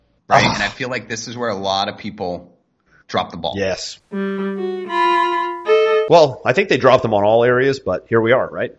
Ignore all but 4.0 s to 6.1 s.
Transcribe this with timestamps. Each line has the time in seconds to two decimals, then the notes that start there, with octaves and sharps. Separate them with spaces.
4.12 G3
4.56 F#4
4.87 F4 B5
5.66 A4 D#5